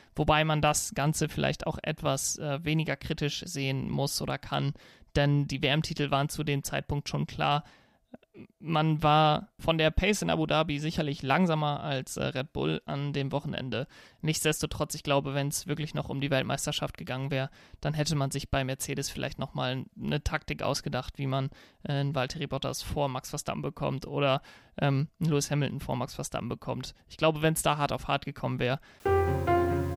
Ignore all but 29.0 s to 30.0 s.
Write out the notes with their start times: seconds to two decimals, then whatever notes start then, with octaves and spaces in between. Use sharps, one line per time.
29.05 F2 G4
29.26 C#3 F3 C4
29.47 F2 F4
29.68 C#3 F3 C4